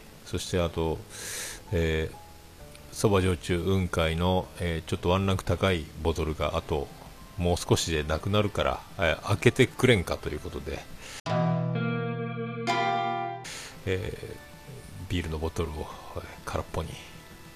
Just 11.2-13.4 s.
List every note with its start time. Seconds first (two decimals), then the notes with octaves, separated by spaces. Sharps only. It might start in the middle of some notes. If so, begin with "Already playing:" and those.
11.26 B2 E3
11.75 A#3
12.67 F4 G4 B5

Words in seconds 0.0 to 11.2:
そしてあとそば、焼酎雲海の、えー、ちょっとワンランク高いボトルがあともう少しでなくなるから、えー、開けてくれんかということで、